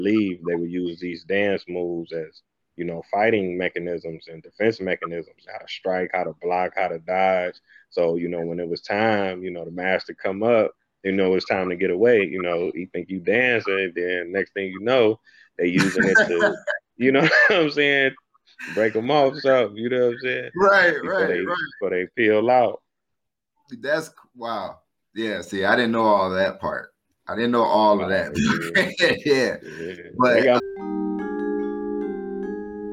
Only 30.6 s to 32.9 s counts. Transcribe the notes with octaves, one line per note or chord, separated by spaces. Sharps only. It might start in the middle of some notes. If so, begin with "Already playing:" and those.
Already playing: G4
G3 A#3 D#4
G#3 D4 F4 G#4
G#4
G#3 D4 F4
G3 C4 F4 G4
G#3 D#4 G#4